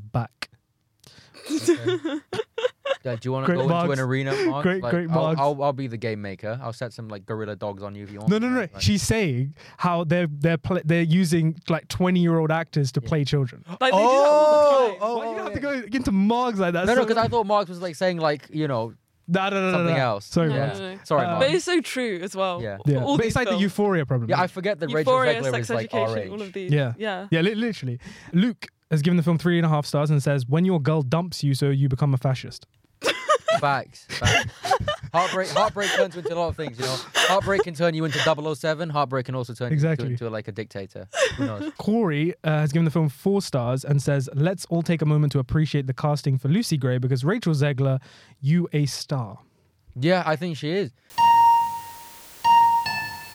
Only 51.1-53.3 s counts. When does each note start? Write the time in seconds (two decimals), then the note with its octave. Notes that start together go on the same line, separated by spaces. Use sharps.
51.18 A#5
52.45 A#5
52.86 A5